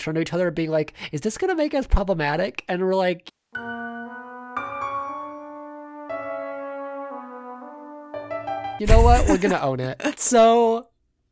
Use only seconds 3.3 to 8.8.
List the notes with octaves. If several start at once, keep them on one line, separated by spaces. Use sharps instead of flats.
A#3 F#6
B3
C#4 D6
C#6
D4
C#4 E5
B3
D4
D5
E5
G5
G5